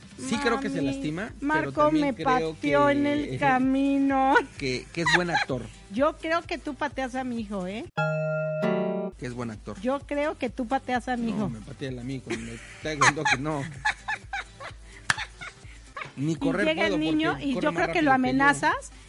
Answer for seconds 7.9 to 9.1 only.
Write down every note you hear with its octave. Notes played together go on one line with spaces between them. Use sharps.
D#3 D#5 G#5 F6 E7
F#3 G3 A3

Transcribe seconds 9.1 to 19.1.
que es buen actor. Yo creo que tú pateas a mi No, hijo. me patea el amigo, me taekwondo que no. Ni y correr llega el niño y yo creo que lo amenazas